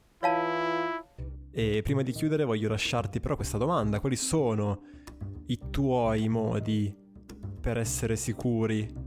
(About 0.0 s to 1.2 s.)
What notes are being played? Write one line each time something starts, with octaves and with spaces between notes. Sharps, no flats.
E3 E4 F4 C#5 F5 A5